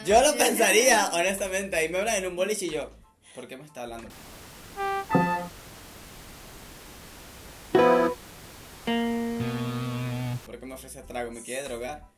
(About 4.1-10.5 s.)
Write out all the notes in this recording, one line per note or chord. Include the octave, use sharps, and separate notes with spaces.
G4
F3 A5 D#6 B6
F3 B3 E4 F#4 B4
A#3
B2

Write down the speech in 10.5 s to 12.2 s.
¿Por qué me ofrece trago? ¿Me quiere drogar?